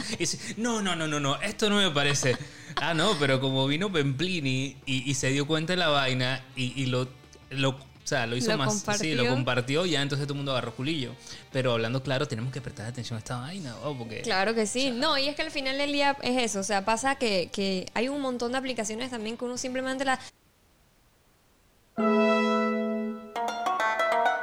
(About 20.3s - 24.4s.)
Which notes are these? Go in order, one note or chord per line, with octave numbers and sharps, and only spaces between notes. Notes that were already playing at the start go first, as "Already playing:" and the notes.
A3 G#4 B4 E5
A#3
F5
F#4
A3
E5
A#3
F#5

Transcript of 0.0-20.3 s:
Y dice, no, no, no, no, no, esto no me parece. Ah, no, pero como vino Pemplini y, se dio cuenta de la vaina y, lo, o sea, lo hizo Lo más. Sí, lo compartió, ya entonces todo el mundo agarró culillo. Pero hablando claro, tenemos que prestar atención a esta vaina, oh, porque... Claro que sí. No, y es que al final del día es eso. O sea, pasa que, que hay un montón de aplicaciones también que uno simplemente la